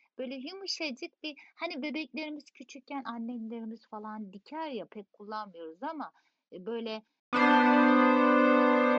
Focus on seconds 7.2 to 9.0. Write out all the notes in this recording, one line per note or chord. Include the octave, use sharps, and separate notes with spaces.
B3 D4 C5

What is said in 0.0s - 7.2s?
Böyle yumuşacık bir hani bebeklerimiz küçükken annelerimiz falan diker ya pek kullanmıyoruz ama e, böyle